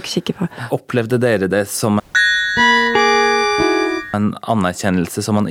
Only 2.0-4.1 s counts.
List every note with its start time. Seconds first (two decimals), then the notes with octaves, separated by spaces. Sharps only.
2.15 F#6 G#6 A#6
2.57 A#3 A#4 B5
2.95 G#4 D6
3.58 D#4 E4 F#4